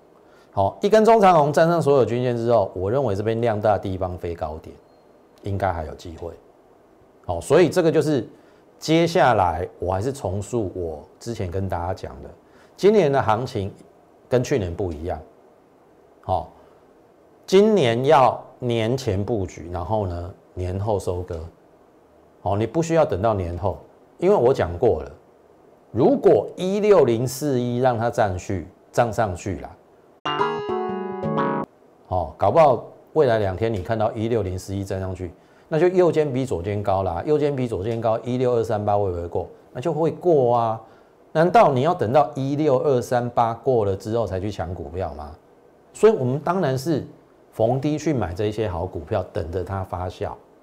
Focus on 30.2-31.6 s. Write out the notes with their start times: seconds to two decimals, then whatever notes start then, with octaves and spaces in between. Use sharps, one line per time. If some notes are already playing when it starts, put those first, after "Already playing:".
30.25 D3 F4 G4 F7
30.39 D#3 A#3 G#4 B5
30.69 A3 F#4
30.89 G3
31.23 D#3 A3 C#5
31.37 C#3 F#3 C#4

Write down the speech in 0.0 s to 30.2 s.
好，一根中长红站上所有均线之后，我认为这边量大地方飞高点。应该还有机会，好，所以这个就是接下来我还是重述我之前跟大家讲的，今年的行情跟去年不一样，好，今年要年前布局，然后呢年后收割。哦，你不需要等到年后，因为我讲过了，如果一六零四一让它站去站上去了，